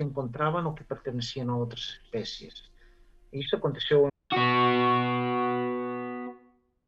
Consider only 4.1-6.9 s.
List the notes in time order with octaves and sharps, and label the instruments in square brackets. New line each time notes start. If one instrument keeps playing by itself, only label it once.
[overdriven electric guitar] B3 F#4